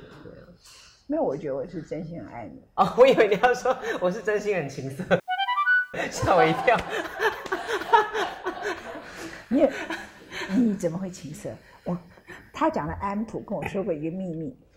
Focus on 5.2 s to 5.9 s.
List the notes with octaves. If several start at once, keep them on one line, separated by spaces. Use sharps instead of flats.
F#5
G5
B5
D6
F#6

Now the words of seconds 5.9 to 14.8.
吓我一跳。你你怎么会情色？我他讲了安普跟我说过一个秘密，